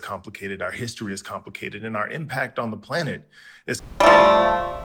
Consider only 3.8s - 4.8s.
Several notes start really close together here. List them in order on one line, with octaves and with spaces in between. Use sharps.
G3 A3 F3